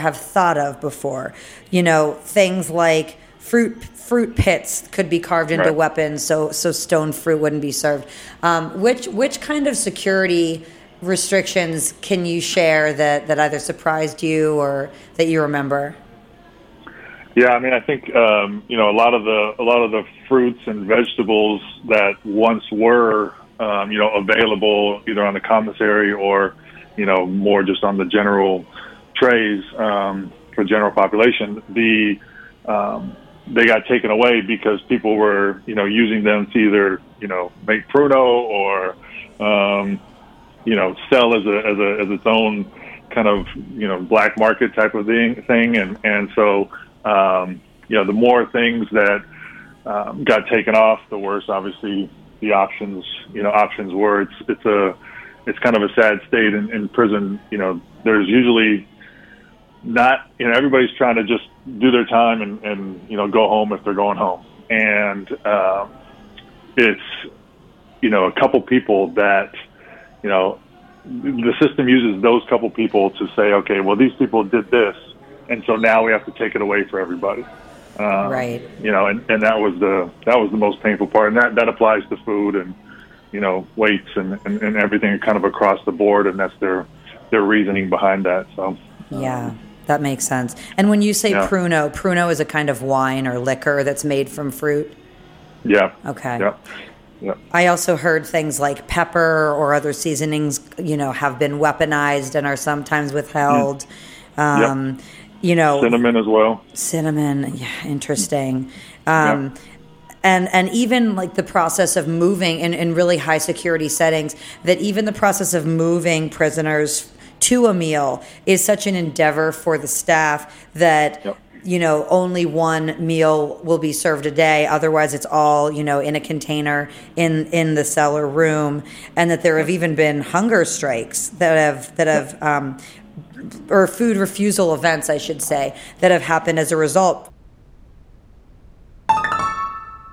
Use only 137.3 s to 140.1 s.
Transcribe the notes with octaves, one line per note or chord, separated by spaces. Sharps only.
A5
D#6
A6
E6
C#6